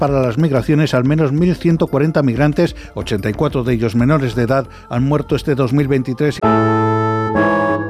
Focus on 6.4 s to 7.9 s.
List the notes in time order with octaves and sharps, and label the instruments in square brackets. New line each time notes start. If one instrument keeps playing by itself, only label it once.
[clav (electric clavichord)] A2 G#4 E5 [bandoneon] A4
[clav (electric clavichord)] G#2 [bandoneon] E3 C#5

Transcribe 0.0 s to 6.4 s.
para las Migraciones, al menos 1.140 migrantes, 84 de ellos menores de edad, han muerto este 2023